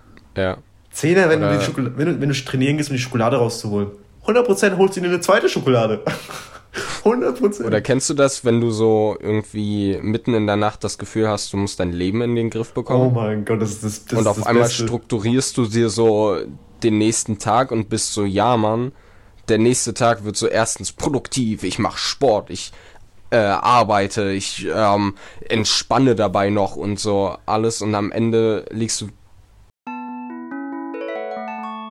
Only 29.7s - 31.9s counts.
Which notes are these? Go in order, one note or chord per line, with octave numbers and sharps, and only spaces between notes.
B3 A5
B3
E4
C#4
E4
A4 B4
C#5
E5
A3 F#5
F#5
A3
A5
A3
C#6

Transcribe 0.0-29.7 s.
Ja. Zehner, wenn, du, wenn, du, wenn du trainieren gehst, um die Schokolade rauszuholen. 100% holst du dir eine zweite Schokolade. 100%. Oder kennst du das, wenn du so irgendwie mitten in der Nacht das Gefühl hast, du musst dein Leben in den Griff bekommen? Oh mein Gott, das ist das, das Und auf das einmal Beste. strukturierst du dir so den nächsten Tag und bist so, ja, Mann, der nächste Tag wird so erstens produktiv, ich mache Sport, ich äh, arbeite, ich ähm, entspanne dabei noch und so alles und am Ende liegst du